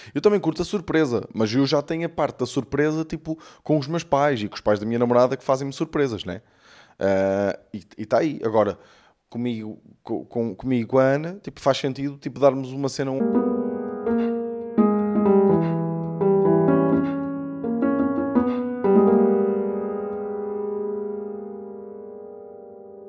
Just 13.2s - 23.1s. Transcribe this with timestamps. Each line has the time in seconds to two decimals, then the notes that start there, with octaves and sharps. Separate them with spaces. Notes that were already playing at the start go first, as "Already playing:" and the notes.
Already playing: G3 G#3 A#3
13.35 B3
14.06 A#3
14.78 G#3
15.15 G#3
15.25 G3
15.49 E3
16.21 G3
16.45 E3
16.68 C#4
16.92 C#4
17.64 A#3
17.82 C#4
17.99 C#4
18.18 C#4
18.35 B3
18.84 G3
18.95 G#3
19.07 A#3